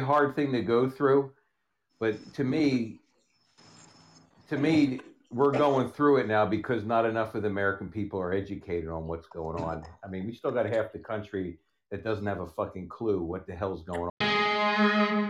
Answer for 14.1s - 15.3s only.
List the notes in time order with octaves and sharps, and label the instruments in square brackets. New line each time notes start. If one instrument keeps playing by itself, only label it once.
[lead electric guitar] G#3